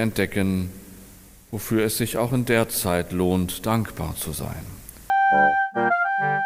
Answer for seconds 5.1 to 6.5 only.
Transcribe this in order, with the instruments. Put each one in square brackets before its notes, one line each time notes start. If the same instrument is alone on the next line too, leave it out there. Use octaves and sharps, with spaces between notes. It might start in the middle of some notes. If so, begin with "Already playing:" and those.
Already playing: [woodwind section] G5
D2 D3 G3
A#2 G3 A#3 G5
F5
G5
D3 G3